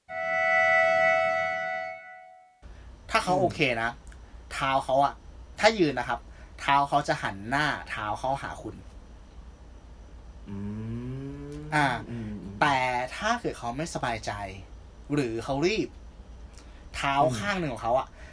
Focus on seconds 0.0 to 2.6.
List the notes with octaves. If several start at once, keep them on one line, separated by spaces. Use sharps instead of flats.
E5 F#5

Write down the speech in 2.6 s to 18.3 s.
ถ้าเขาโอเคนะเท้าเขาอะถ้ายืนนะครับเท้าเขาจะหันหน้า เท้าเขาหาคุณอืมอ่าอืมอืมแต่ถ้าเกิดเขาไม่สบายใจหรือเขารีบเท้าอืมข้างหนึ่งของเขาอะ